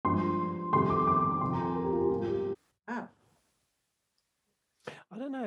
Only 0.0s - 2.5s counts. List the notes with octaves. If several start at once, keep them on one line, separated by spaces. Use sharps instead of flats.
G2 F3 G#3 C6
F2 C3 D#3 G3 C6
D6
C6
D6
F2 C3 F3 C6
A#5
G#5
A#4
G4
F4
G4
G#2 G3 F4
G4